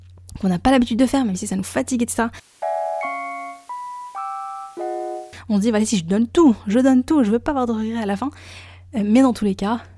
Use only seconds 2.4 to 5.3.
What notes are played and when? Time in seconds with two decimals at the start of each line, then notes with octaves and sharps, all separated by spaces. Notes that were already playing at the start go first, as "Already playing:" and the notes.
2.62 D5 E5 F#5 G#5
3.01 C#4 F5 C#6 C7 C#7
3.69 B5
4.15 G5 D6 E6
4.77 F4 G#4 D#5 F#5